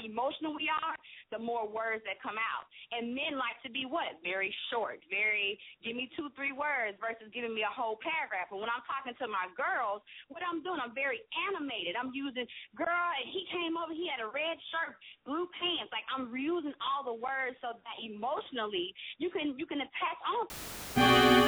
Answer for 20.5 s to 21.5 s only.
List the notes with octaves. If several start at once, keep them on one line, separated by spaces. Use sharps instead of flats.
B1 B3 C4 F#4 G#4 D5 G5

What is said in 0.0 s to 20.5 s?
emotional we are, the more words that come out. And men like to be what? Very short, very give me two, three words versus giving me a whole paragraph. And when I'm talking to my girls, what I'm doing, I'm very animated. I'm using girl, and he came over, he had a red shirt, blue pants. Like I'm reusing all the words so that emotionally you can you can attach on